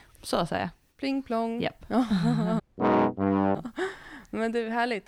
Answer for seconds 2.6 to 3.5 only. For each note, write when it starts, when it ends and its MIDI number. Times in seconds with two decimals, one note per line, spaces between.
2.79 3.05 42
2.79 3.05 47
2.79 3.05 56
2.79 3.05 63
3.19 3.53 43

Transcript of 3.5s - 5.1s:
Men du, härligt.